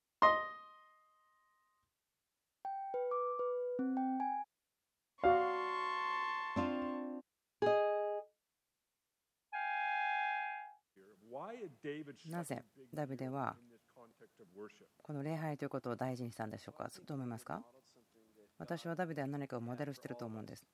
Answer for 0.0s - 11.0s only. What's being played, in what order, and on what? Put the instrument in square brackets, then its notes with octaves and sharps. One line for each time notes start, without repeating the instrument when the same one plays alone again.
[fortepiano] D#5 C6
[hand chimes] G5
B4
D6
B4
C4
G5
G#5
[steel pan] F#4 D5 [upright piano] F5 [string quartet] A5 C6 C#6
[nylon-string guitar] C4 D4 F4
G#4 D#5
[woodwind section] F5 G5 G#5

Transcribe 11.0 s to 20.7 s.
なぜダビデはこの礼拝ということを大事にしたんでしょうか、どう思いますか？私はダビデは何かをモデルしていると思うんです。